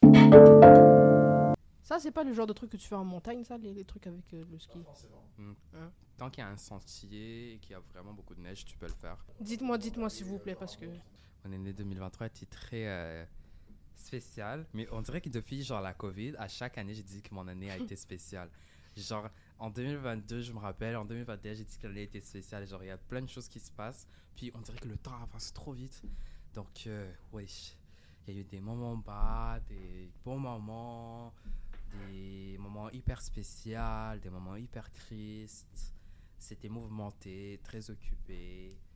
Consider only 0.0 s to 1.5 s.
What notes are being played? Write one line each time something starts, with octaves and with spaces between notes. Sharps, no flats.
D3 A3 C4
A4 D5
C5 F5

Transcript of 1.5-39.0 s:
Ça, c'est pas le genre de truc que tu fais en montagne, ça, les, les trucs avec euh, le ski? Tant qu'il y a un sentier et qu'il y a vraiment beaucoup de neige, tu peux le faire. Dites-moi, dites-moi s'il vous plaît, parce que. Mon année 2023 était très euh, spéciale, mais on dirait que depuis genre la Covid, à chaque année, j'ai dit que mon année a été spéciale. Genre, en 2022, je me rappelle, en 2021, j'ai dit que l'année était spéciale. Genre, il y a plein de choses qui se passent, puis on dirait que le temps avance trop vite. Donc, euh, oui, il y a eu des moments bas, des bons moments, des moments hyper spéciaux, des moments hyper tristes. C'était mouvementé, très occupé,